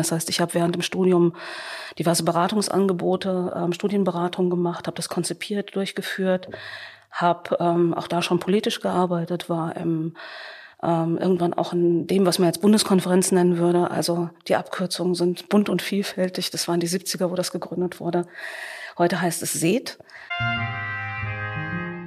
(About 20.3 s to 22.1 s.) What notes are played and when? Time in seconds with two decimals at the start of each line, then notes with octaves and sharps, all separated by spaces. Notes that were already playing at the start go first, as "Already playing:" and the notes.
Already playing: F4 C5 F5
20.40 A#2
20.56 G#2 G#3 C4 G4
21.22 G#2 C#4 G#4 C5 D#5 G5
21.56 D#3
21.72 F3